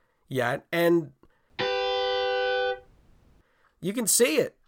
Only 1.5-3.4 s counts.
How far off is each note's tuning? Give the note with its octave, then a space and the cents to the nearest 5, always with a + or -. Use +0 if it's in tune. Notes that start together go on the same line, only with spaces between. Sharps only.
G4 +0 B4 +20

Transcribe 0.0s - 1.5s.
yet. And